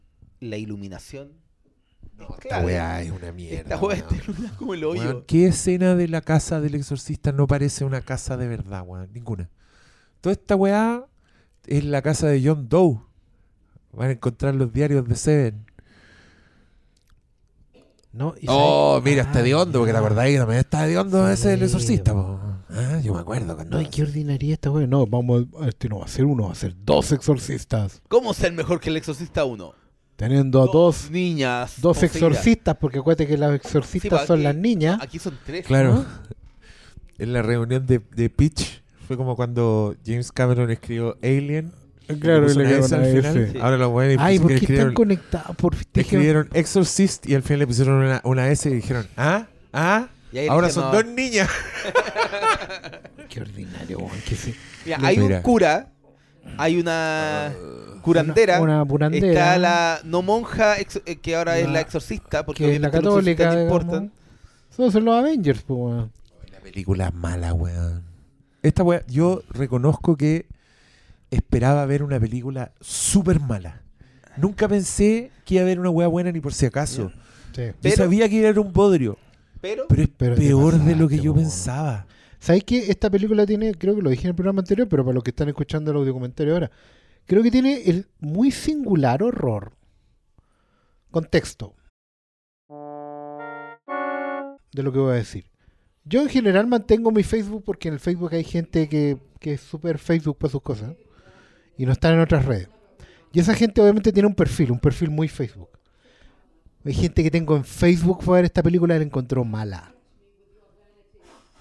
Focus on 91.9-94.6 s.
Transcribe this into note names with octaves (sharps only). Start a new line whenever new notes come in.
D3
A#4 F5
C#4 D4 F#4 C#6